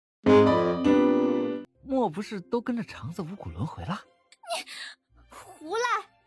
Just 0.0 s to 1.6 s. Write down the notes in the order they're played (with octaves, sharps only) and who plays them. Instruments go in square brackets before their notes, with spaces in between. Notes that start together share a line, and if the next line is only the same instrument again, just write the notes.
[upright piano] G#2 D#4 [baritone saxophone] G#3 [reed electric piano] C4
[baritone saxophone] F2 [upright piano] D5 D#5 B5
[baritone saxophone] A#2 [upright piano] G3 B3 D4